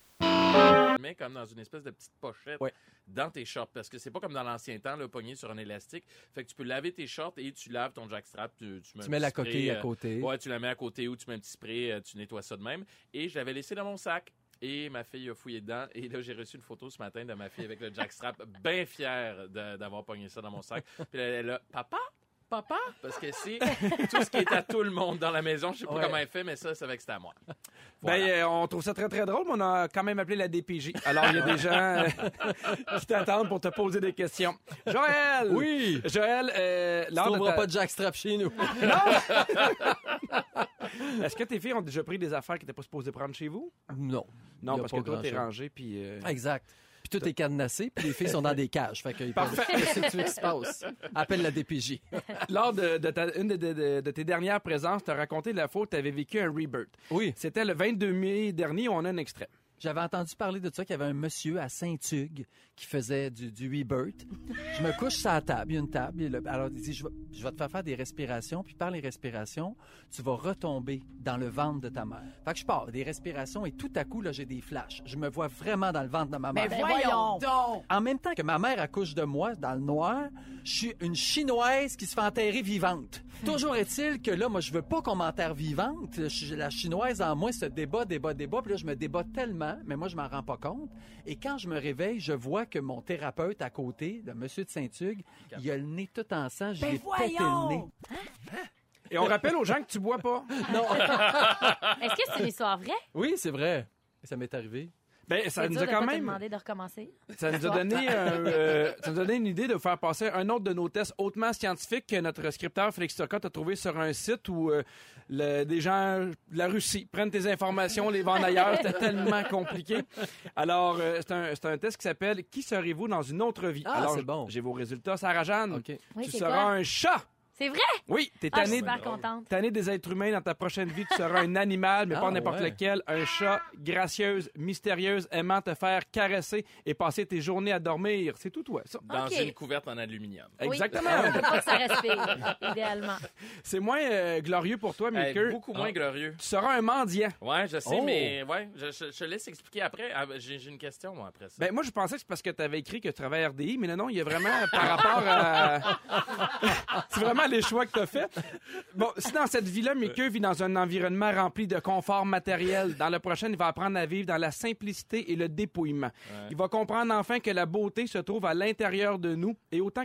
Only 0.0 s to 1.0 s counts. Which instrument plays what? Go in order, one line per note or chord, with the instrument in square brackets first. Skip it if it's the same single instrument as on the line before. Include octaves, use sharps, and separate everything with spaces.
[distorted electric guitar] F#2 B5 [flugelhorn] E4
[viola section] C4 [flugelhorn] G#4 [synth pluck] D5 D#6